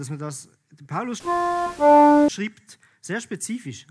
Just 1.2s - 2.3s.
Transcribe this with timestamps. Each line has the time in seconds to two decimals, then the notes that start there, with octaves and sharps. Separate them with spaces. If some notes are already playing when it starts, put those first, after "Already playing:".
1.26 F4
1.79 D4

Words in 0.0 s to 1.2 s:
dass man das. Paulus